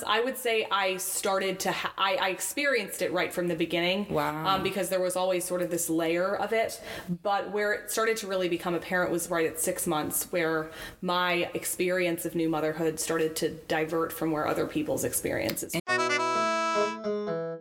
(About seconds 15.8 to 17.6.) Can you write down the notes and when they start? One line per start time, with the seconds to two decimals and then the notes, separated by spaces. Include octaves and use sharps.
15.89 B2 F#4
15.98 E4
16.09 D4
16.19 E4
16.35 A3
16.75 G#3
16.81 A3
17.04 G#3
17.27 E3